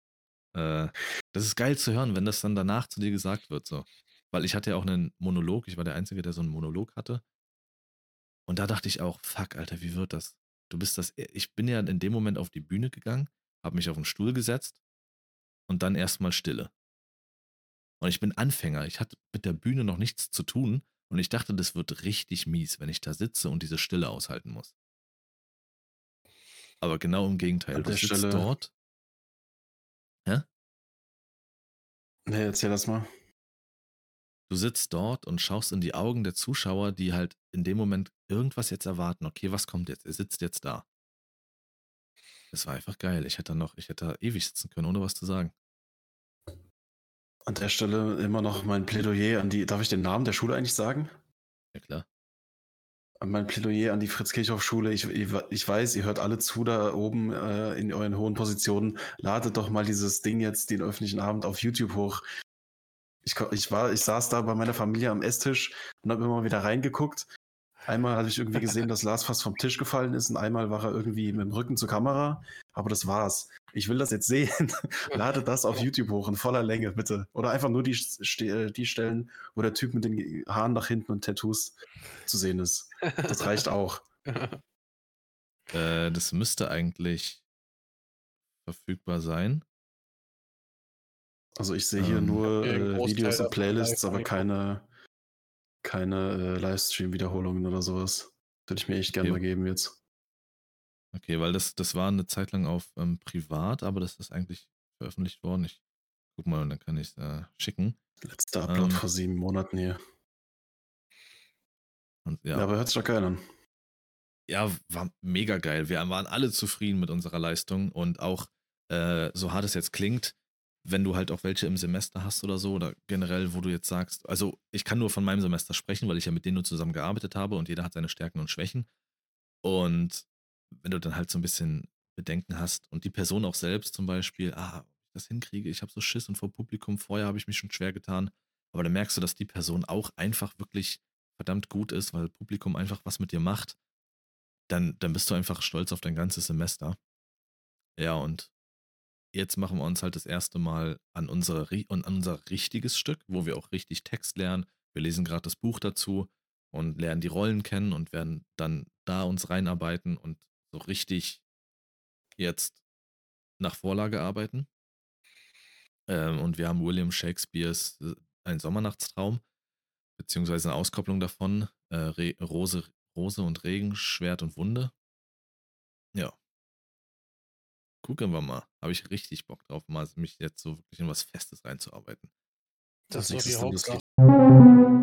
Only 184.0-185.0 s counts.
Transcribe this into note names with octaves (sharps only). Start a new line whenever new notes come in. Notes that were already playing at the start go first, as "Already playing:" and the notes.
C3
C#4
C4
C3
B3